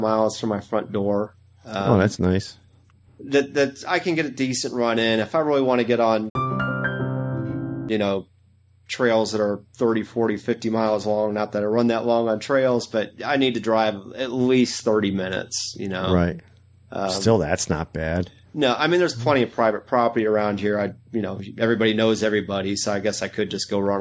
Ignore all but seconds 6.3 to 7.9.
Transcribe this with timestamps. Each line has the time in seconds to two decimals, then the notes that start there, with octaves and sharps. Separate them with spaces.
6.35 C3 D6
6.51 G3
6.60 F6
6.68 C4
6.83 C4 G6
7.00 C3
7.16 C4
7.32 A2
7.49 A1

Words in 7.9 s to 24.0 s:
you know, trails that are 30, 40, 50 miles long, not that I run that long on trails, but I need to drive at least 30 minutes, you know. right. Um, Still, that's not bad. No, I mean, there's plenty of private property around here. I, you know, everybody knows everybody, so I guess I could just go run